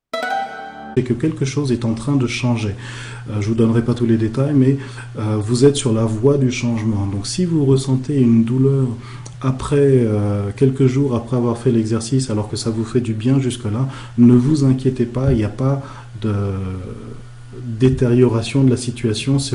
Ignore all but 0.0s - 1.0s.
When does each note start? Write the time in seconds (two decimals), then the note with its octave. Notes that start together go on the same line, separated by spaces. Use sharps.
0.13 E5
0.23 F#5
0.30 D2 D3 F#3 A3 G5